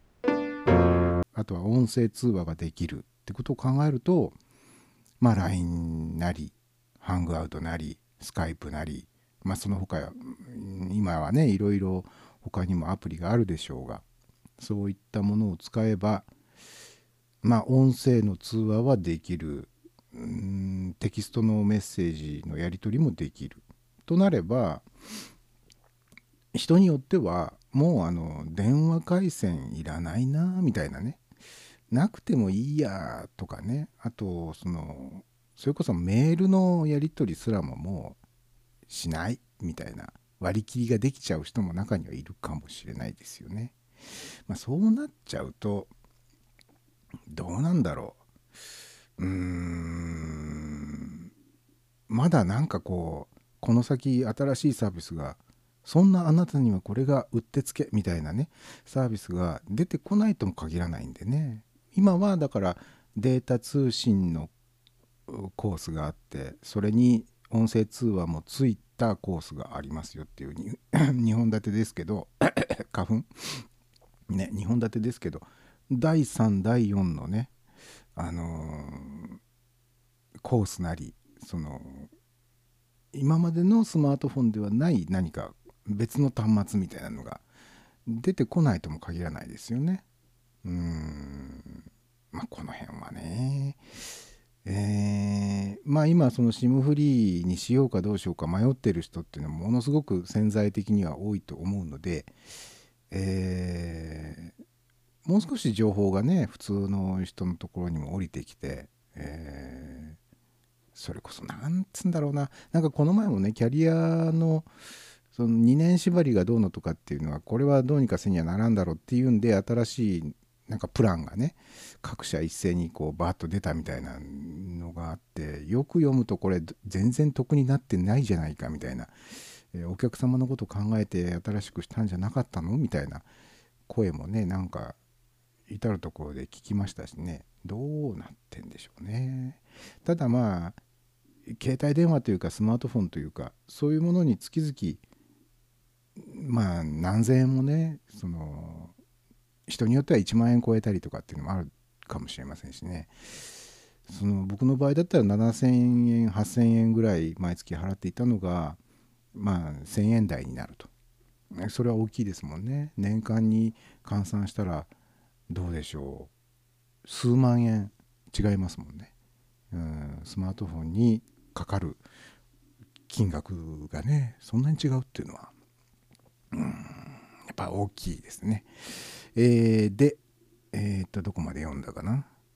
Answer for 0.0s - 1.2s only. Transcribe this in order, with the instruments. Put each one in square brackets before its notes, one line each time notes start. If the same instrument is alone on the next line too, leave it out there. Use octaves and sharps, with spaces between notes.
[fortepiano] B3 D4
[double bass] F2 [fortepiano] B2 A#3 C#5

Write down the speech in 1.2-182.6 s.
あとは音声通話ができるってことを考えると まあ LINE なり ハングアウトなりスカイプなりまあその他今はねいろいろ他にもアプリがあるでしょうがそういったものを使えばまあ音声の通話はできるうんテキストのメッセージのやり取りもできるとなれば人によってはもうあの電話回線いらないなみたいなねなくてもいいやとかねあとそのそれこそメールのやり取りすらももうしないみたいな割り切りができちゃう人も中にはいるかもしれないですよね。まあ、そうなっちゃうとどうなんだろう。うーん。まだなんかこうこの先新しいサービスがそんなあなたにはこれがうってつけみたいなねサービスが出てこないとも限らないんでね。今はだからデータ通信の コースがあってそれに音声通話もついたコースがありますよっていう2本立てですけど 花粉？ね2本立てですけど 第3第4のね あのーコースなりその今までのスマートフォンではない何か別の端末みたいなのが出てこないとも限らないですよね。うーんまあこの辺はね えーまあ今その SIM フリーにしようかどうしようか迷ってる人っていうのはものすごく潜在的には多いと思うので、えーもう少し情報がね普通の人のところにも降りてきて、えーそれこそなんつうんだろうな。なんかこの前もねキャリアの その2年縛りがどうのとかっていうのはこれはどうにかせにはならんだろうっていうんで新しい なんかプランがね各社一斉にこうバーッと出たみたいなのがあってよく読むとこれ全然得になってないじゃないかみたいな、えお客様のこと考えて新しくしたんじゃなかったのみたいな声もねなんか至る所で聞きましたしね。どうなってんでしょうね。ただまあ携帯電話というかスマートフォンというかそういうものに月々まあ何千円もねその 人によっては1万円超えたりとかっていうのもある かもしれませんしね。その僕の場合だったら7,000 円8,000円ぐらい毎月払っていたのが まあ1,000円台になると。それは大きいですもんね。年間に換算したらどうでしょう。数万円違いますもんね。うん。スマートフォンにかかる金額がねそんなに違うっていうのはうんやっぱ大きいですね。えーでえーっとどこまで読んだかな、